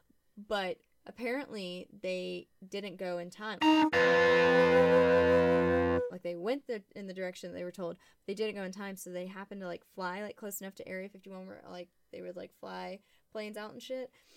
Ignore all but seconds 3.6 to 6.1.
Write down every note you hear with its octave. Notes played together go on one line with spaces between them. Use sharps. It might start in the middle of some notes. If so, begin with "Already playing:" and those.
D4 D#4 A#5
F2 F4 B4